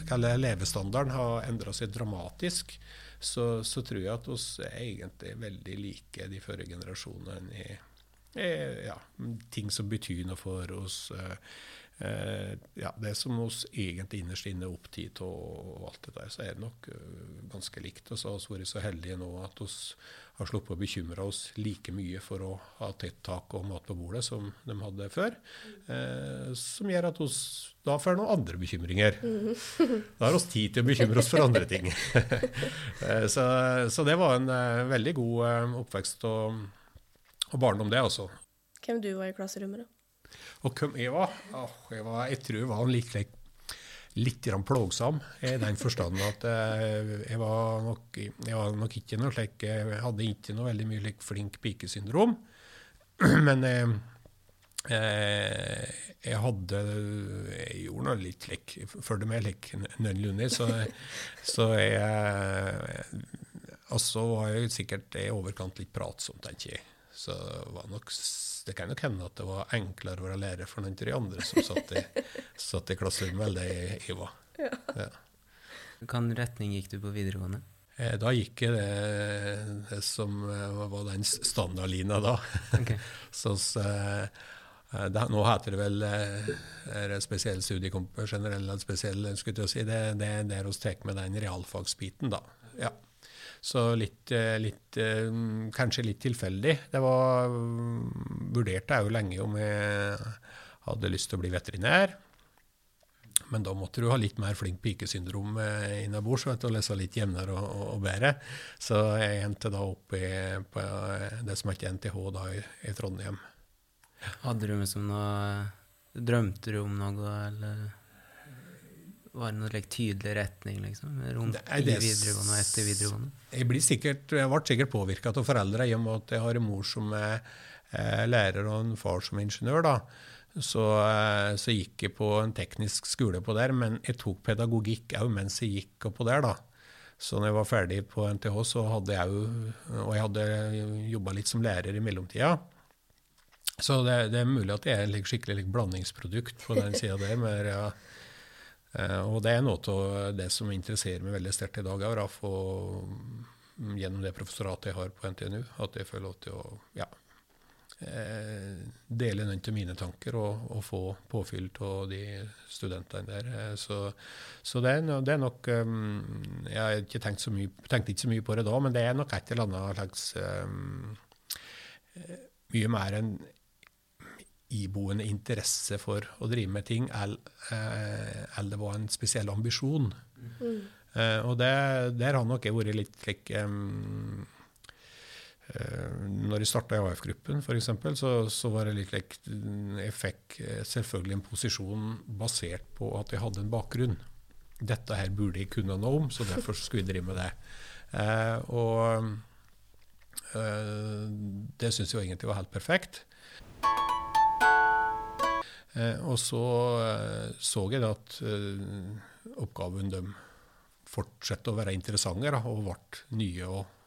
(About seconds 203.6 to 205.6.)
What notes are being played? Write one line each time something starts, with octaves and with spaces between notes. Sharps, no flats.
E4 A4 C#5 C#6
C#6
B5
A5
E4 A4 C#5 F#5
E4 C#5